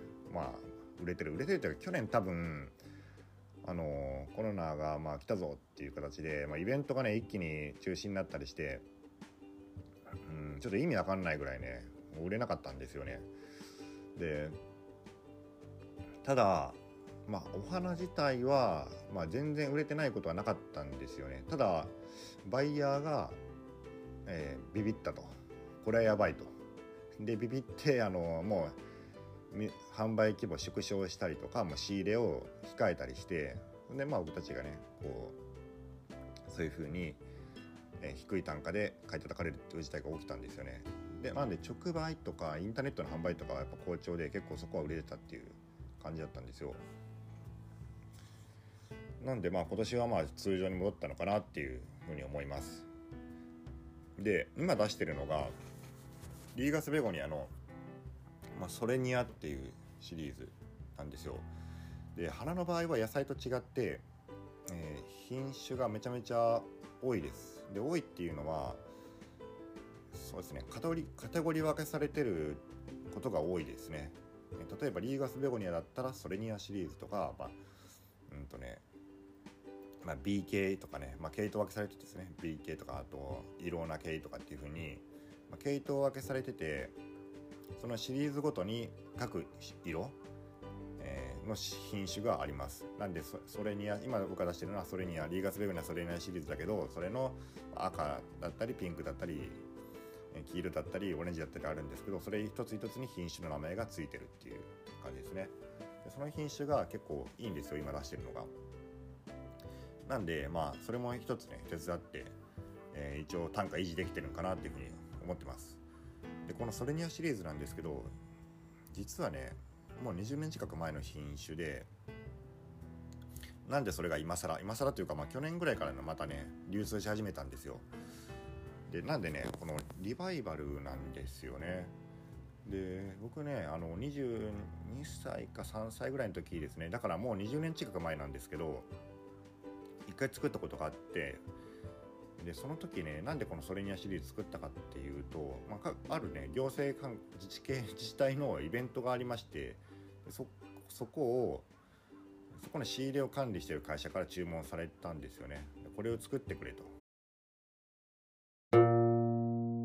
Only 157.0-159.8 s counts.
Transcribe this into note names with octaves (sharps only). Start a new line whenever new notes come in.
A#2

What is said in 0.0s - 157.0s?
まあ売れてる売れてるというか去年多分あのコロナがまあ来たぞっていう形で、まあ、イベントがね一気に中止になったりして、うん、ちょっと意味わかんないぐらいね売れなかったんですよね。でただまあお花自体は、まあ、全然売れてないことはなかったんですよね。ただバイヤーが、えー、ビビったとこれはやばいと。でビビってあのもう販売規模縮小したりとかも仕入れを控えたりしてでまあ僕たちがねこうそういうふうに、え低い単価で買い叩かれるっていう事態が起きたんですよね。でなんで直売とかインターネットの販売とかはやっぱ好調で結構そこは売れてたっていう感じだったんですよ。なんでまあ今年はまあ通常に戻ったのかなっていうふうに思います。で今出してるのがリーガスベゴニアのまあ、ソレニアっていうシリーズなんですよ。で花の場合は野菜と違って、えー、品種がめちゃめちゃ多いです。で多いっていうのはそうですねカテゴリカテゴリ分けされてることが多いですね。例えばリーガスベゴニアだったらソレニアシリーズとか、まあ、うんとね まあ、B 系とかね、まあ、系統分けされててですね B 系とかあとイローナ系とかっていうふうに、まあ、系統分けされててそのシリーズごとに各色、えー、の品種があります。なんでそれに今僕が出してるのはそれにはリーガスベグナそれにはシリーズだけどそれの赤だったりピンクだったり黄色だったりオレンジだったりあるんですけどそれ一つ一つに品種の名前が付いてるっていう感じですね。でその品種が結構いいんですよ今出してるのが。なんでまあそれも一つね手伝って、えー、一応単価維持できてるのかなっていうふうに思ってます。でこのソレニアシリーズなんですけど実はね もう20年近く前の品種で なんでそれが今更今更というかまあ去年ぐらいからのまたね流通し始めたんですよ。でなんでねこのリバイバルなんですよね。で僕ねあの22 歳か3歳ぐらいの時ですね。だからもう20年近く前なんですけど 一回作ったことがあってでその時ねなんでこのソレニアシリーズ作ったかっていうと、まあ、あるね行政関自治系自治体のイベントがありましてそそこをそこの仕入れを管理してる会社から注文されたんですよねこれを作ってくれと